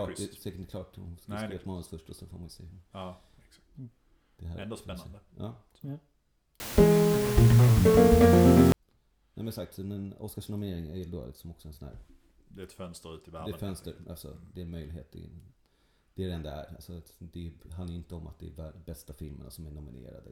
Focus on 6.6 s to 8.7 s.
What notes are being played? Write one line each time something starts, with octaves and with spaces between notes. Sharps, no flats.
E3 G#3
C3
B2
A#2
A#2
B2
A2
F#2
F2 A3
F#2 A#3
F2
E2
F2 A#3
F3
C3
C3